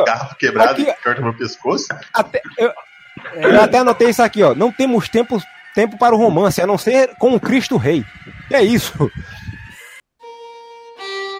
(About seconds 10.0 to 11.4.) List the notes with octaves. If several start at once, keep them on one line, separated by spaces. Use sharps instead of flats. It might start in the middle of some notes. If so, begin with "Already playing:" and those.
A#4
G4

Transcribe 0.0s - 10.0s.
garfo quebrado Aqui, e corta meu pescoço. Até, eu, eu até anotei isso aqui, ó. Não temos tempo, tempo para o romance, a não ser com o Cristo Rei. E é isso.